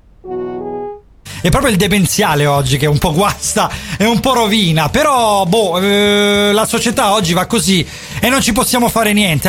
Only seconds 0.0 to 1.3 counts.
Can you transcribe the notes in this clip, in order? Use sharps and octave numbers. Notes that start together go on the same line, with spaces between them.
E2 B2 F#3 F#4
G#4